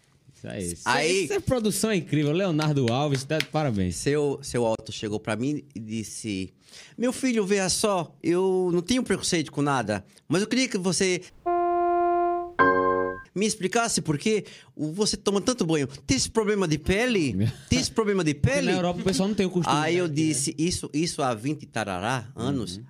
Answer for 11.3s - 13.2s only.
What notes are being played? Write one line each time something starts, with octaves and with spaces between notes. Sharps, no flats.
F4
F#2 C6 G6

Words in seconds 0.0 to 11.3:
Isso aí. Isso Aí- Essa produção é incrível. Leonardo Alves, tá parabéns. seu, seu Otto chegou pra mim e disse: Meu filho, veja só, eu não tenho preconceito com nada, mas eu queria que você